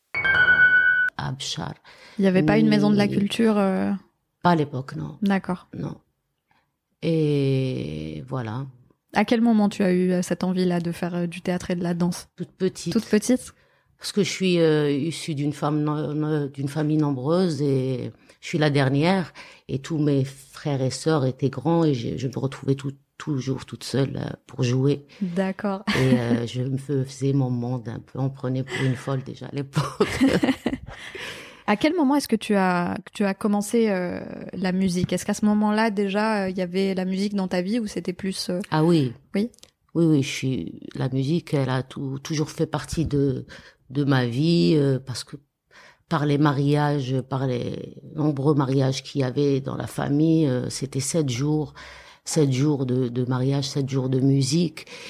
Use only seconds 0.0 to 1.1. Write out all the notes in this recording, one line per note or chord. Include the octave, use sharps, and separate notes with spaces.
C#7
G6
F#6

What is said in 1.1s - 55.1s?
à Abchar. Il y avait pas une maison de la culture pas à l'époque, non. D'accord. Non. Et voilà. À quel moment tu as eu euh, cette envie-là de faire euh, du théâtre et de la danse? Toute petite. Toute petite? Parce que je suis euh, issue d'une femme d'une famille nombreuse et je suis la dernière et tous mes frères et sœurs étaient grands et je, je me retrouvais tout, toujours toute seule euh, pour jouer. D'accord. Et euh, je me faisais mon monde un peu. On prenait pour une folle déjà à l'époque. à quel moment est-ce que tu as tu as commencé euh, la musique? Est-ce qu'à ce, moment-là déjà il y avait la musique dans ta vie ou c'était plus Ah oui. Oui. Oui oui, je suis la musique, elle a tout, toujours fait partie de de ma vie parce que par les mariages, par les nombreux mariages qu'il y avait dans la famille, c'était sept jours sept jours de, de mariage, sept jours de musique,